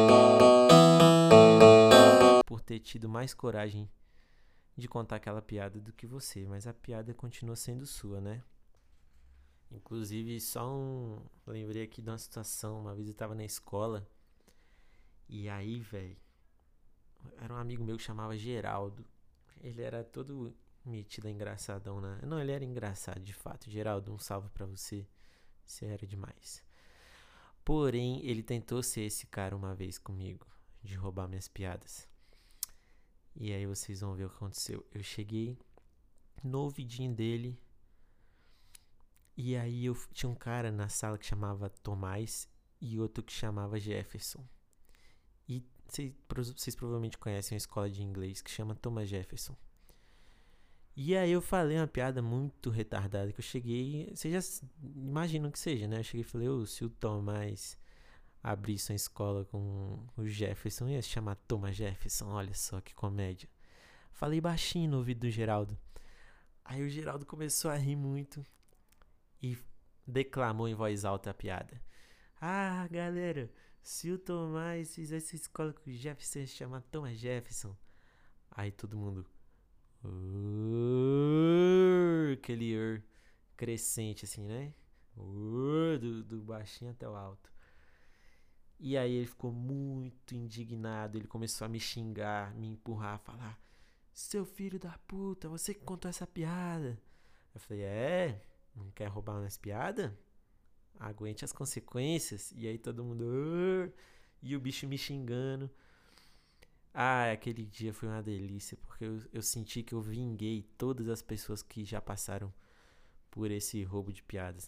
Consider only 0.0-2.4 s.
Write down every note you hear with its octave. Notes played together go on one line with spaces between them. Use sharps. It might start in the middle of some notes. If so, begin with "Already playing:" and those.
Already playing: A2
B2
B2
E3 B3
E3
A2
A2
B2 C4
B2